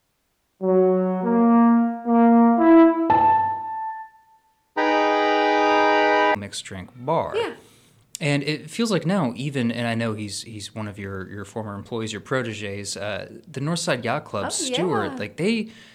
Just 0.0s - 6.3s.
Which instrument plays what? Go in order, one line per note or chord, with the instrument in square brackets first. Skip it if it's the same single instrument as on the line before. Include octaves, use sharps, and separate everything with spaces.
[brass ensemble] F#3
A#3
A#3
E4
[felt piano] A5
[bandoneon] D#4 G#4 B4 G5 A#5 B5